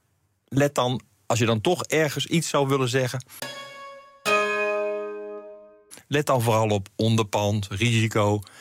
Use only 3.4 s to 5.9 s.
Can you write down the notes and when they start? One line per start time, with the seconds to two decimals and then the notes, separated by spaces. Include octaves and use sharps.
3.42 C#5
4.26 G#3 D#4 D#5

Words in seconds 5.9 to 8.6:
let dan vooral op onderpand, risico.